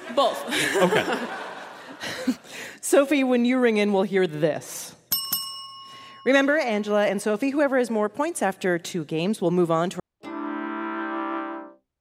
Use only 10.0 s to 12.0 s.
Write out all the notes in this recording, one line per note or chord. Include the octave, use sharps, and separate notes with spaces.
C3 G3 A3 D4 E4